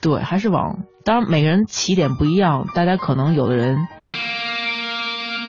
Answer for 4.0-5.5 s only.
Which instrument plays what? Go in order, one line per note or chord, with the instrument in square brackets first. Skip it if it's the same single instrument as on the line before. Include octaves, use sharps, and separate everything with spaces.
[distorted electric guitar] A#3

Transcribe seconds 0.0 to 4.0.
对，还是往当然每个人起点不一样，大家可能有的人。